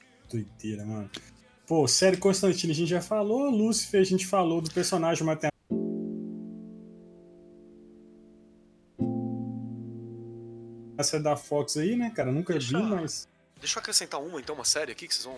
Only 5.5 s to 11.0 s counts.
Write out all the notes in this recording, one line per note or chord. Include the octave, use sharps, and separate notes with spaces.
F3 A3 D4 G4
A#2 A3 C4 F4